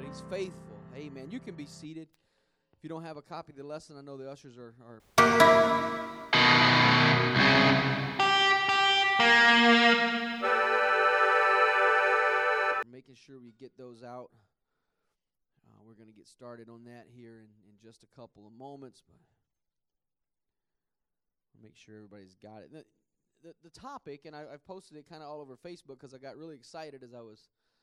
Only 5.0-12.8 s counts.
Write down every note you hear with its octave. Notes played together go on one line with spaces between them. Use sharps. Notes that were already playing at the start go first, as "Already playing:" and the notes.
A#3 F#4 G4
E4
B2 D#3
C2 C#3
G4
G4
A#3
G4 A4 B4 D5 E6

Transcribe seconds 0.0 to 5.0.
He's faithful. Amen. You can be seated. If you don't have a copy of the lesson, I know the ushers are, are